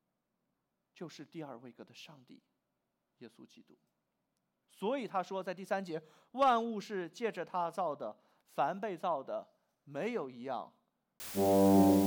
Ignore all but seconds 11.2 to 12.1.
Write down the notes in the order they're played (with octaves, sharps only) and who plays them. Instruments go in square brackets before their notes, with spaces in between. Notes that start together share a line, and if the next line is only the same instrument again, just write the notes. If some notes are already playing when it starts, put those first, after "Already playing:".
[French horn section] G2 [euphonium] G3
[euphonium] F#3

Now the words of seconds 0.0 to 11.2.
就是第二位格的上帝，耶稣基督。所以他说在第三节，万物是借着他造的，凡被造的，没有一样